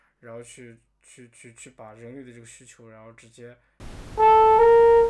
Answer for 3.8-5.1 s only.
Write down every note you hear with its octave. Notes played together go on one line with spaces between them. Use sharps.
A4
A#4